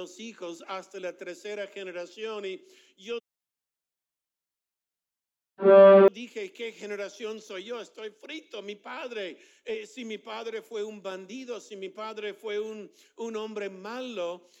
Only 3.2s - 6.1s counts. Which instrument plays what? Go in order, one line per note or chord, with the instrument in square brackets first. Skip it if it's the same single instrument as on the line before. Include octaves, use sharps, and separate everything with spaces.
[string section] G3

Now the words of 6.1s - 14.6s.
dije, ¿qué generación soy yo? Estoy frito. Mi padre, eh, si mi padre fue un bandido, si mi padre fue un, un hombre malo.